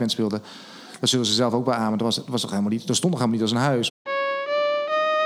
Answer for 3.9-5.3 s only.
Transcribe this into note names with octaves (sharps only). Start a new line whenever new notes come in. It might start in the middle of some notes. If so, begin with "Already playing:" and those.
C#5
D5
D#5